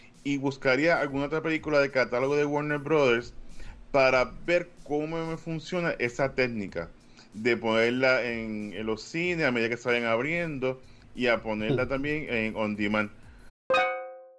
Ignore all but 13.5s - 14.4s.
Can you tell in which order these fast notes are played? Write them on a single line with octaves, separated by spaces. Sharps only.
C5 D#6 F#5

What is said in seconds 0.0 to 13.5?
Y buscaría alguna otra película de catálogo de Warner Brothers para ver cómo me funciona esa técnica de ponerla en, en los cines a medida que se vayan abriendo y a ponerla también en on demand.